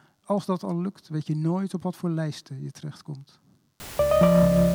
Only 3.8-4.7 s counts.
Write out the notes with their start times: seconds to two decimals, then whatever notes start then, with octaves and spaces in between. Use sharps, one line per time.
3.99 C#2 D5
4.11 D#5
4.21 F3 D5
4.43 C#2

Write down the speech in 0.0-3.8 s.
Als dat al lukt, weet je nooit op wat voor lijsten je terechtkomt.